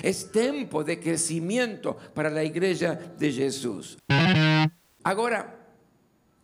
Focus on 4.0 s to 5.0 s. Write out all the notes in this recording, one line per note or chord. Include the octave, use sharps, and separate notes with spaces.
C#3
E3
F#3
D#3